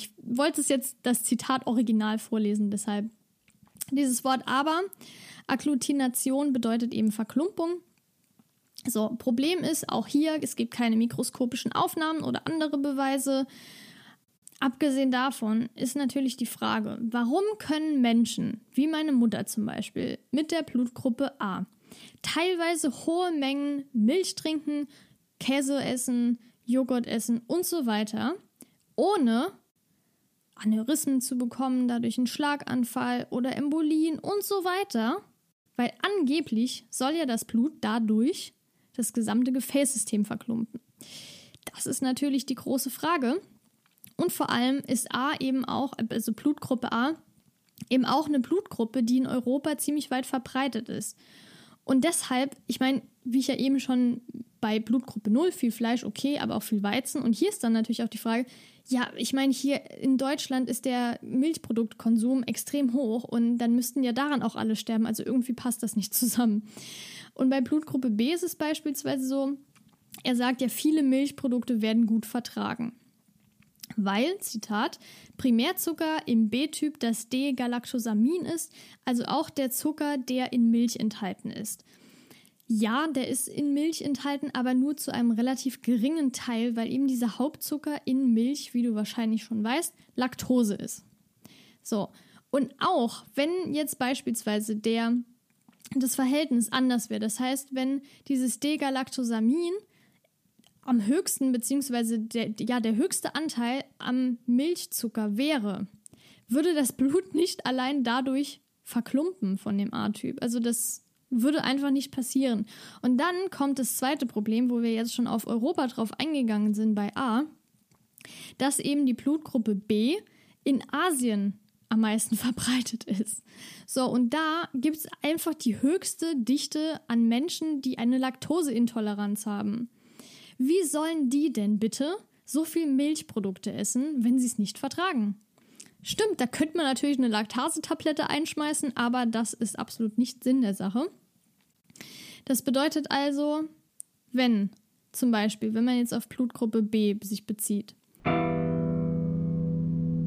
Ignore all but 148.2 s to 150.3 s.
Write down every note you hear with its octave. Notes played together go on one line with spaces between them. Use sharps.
E2 G2 G3 B3 E4 F5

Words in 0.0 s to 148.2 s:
Ich wollte es jetzt das Zitat original vorlesen, deshalb dieses Wort aber. Agglutination bedeutet eben Verklumpung. So, Problem ist auch hier, es gibt keine mikroskopischen Aufnahmen oder andere Beweise. Abgesehen davon ist natürlich die Frage, warum können Menschen, wie meine Mutter zum Beispiel, mit der Blutgruppe A teilweise hohe Mengen Milch trinken, Käse essen, Joghurt essen und so weiter, ohne Aneurysmen zu bekommen, dadurch einen Schlaganfall oder Embolien und so weiter, weil angeblich soll ja das Blut dadurch das gesamte Gefäßsystem verklumpen. Das ist natürlich die große Frage. Und vor allem ist A eben auch, also Blutgruppe A, eben auch eine Blutgruppe, die in Europa ziemlich weit verbreitet ist. Und deshalb, ich meine, wie ich ja eben schon bei Blutgruppe 0, viel Fleisch, okay, aber auch viel Weizen. Und hier ist dann natürlich auch die Frage, ja, ich meine, hier in Deutschland ist der Milchproduktkonsum extrem hoch und dann müssten ja daran auch alle sterben. Also irgendwie passt das nicht zusammen. Und bei Blutgruppe B ist es beispielsweise so, er sagt ja, viele Milchprodukte werden gut vertragen weil, Zitat, Primärzucker im B-Typ das D-Galactosamin ist, also auch der Zucker, der in Milch enthalten ist. Ja, der ist in Milch enthalten, aber nur zu einem relativ geringen Teil, weil eben dieser Hauptzucker in Milch, wie du wahrscheinlich schon weißt, Laktose ist. So, und auch wenn jetzt beispielsweise der das Verhältnis anders wäre, das heißt, wenn dieses D-Galactosamin am höchsten, beziehungsweise der, ja, der höchste Anteil am Milchzucker wäre, würde das Blut nicht allein dadurch verklumpen von dem A-Typ. Also das würde einfach nicht passieren. Und dann kommt das zweite Problem, wo wir jetzt schon auf Europa drauf eingegangen sind bei A, dass eben die Blutgruppe B in Asien am meisten verbreitet ist. So, und da gibt es einfach die höchste Dichte an Menschen, die eine Laktoseintoleranz haben. Wie sollen die denn bitte so viel Milchprodukte essen, wenn sie es nicht vertragen? Stimmt, da könnte man natürlich eine Laktase-Tablette einschmeißen, aber das ist absolut nicht Sinn der Sache. Das bedeutet also, wenn zum Beispiel, wenn man jetzt auf Blutgruppe B sich bezieht,